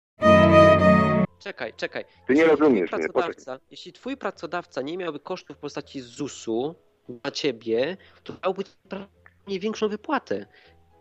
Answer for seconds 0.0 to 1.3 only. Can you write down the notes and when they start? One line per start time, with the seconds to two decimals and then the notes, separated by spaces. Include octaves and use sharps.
0.22 F#2 D#3 A3 E4 D#5
0.52 D#5
0.80 D#3 F#3 A3 D#5